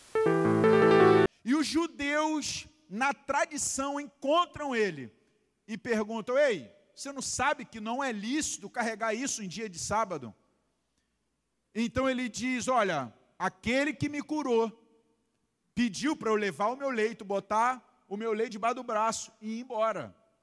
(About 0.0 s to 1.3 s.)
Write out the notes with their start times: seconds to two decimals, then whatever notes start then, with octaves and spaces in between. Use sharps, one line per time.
0.15 A4
0.26 E3 G4
0.45 A2
0.63 A2 A4
0.73 G4
0.82 E3 A4
0.91 G4
1.00 A2 F#4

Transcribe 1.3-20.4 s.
E os judeus, na tradição, encontram ele e perguntam: Ei, você não sabe que não é lícito carregar isso em dia de sábado? Então ele diz: Olha, aquele que me curou pediu para eu levar o meu leito, botar o meu leito debaixo do braço e ir embora.